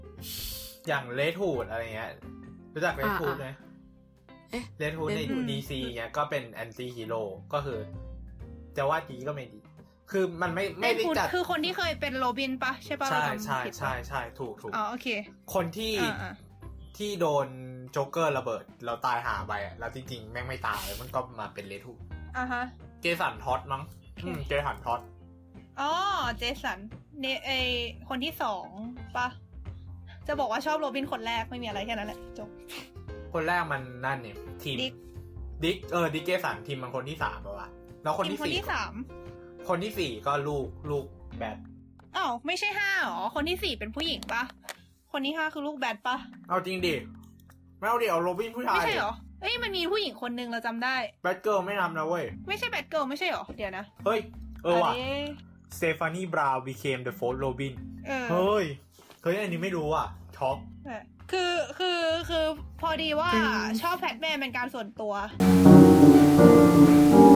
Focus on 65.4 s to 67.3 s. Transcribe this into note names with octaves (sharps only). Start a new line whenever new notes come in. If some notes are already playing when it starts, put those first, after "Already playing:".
Already playing: F#2
D#3 F#3
D3
F3 A#3 D4
D3
G3 A#3 C#4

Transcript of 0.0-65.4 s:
อย่างเลทูดอะไรเงี้ยรู้จักเลทูดอ่าไหม เอ๊ะเลทูดใน Red Hood ดีซีเงี้ยก็เป็นแอนตี้ฮีโร่ ก็คือจะว่าดีก็ไม่ดีคือมันไม่ไม่ได้คุณจัดคือคนที่เคยเป็นโรบินปะใช่ปะใช่เราจำใช่ผิดปะใช่ใช่ถูกถูกอ๋อโอเคคนที่อ่าอ่าที่โดนโจ๊กเกอร์ระเบิด เราตายหาไปอะแล้วจริงๆ แม่งไม่ตายมันก็มาเป็นเลทูอะฮะเจสันท็อตมั้งอืมเจสันท็อตอ๋อเจสันเนเอคนที่สองปะจะบอกว่าชอบโรบินคนแรกไม่มีอะไรแค่นั้นแหละจบ คนแรกมันนั่นเนี่ย Tim Dick Dick เออ Dick Jason Tim มันคนที่สามปะวะ แล้วคนทีมที่คนสี่ที่สามคนที่สี่ก็ลูกลูกแบทอ้าวไม่ใช่ห้าหรอ คนที่สี่เป็นผู้หญิงปะคนที่ห้าคือลูกแบทปะเอาจริงดิ ไม่เอาดิเอาโรบินผู้ชายไม่ใช่เหรอเอ้ยมันมีผู้หญิงคนหนึ่งเราจำได้ Batgirl ไม่นับนะเว้ย ไม่ใช่ Batgirl ไม่ใช่เหรอ เดี๋ยวนะเฮ้ย เออว่ะ อันนี้ Stephanie Brown became the fourth Robin เออเฮ้ยเฮ้ยอันนี้ไม่รู้อะช็อกคือคือคือพอดีว่าจริงชอบแบทแมนเป็นการส่วนตัว